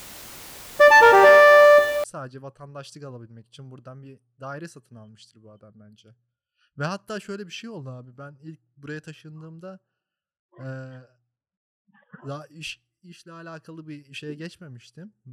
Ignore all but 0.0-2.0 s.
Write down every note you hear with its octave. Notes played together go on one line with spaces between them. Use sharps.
D5
A5
A#4
G4
D5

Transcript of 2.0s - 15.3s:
Sadece vatandaşlık alabilmek için buradan bir daire satın almıştır bu adam bence. Ve hatta şöyle bir şey oldu abi. Ben ilk buraya taşındığımda eee daha iş işle alakalı bir şeye geçmemiştim.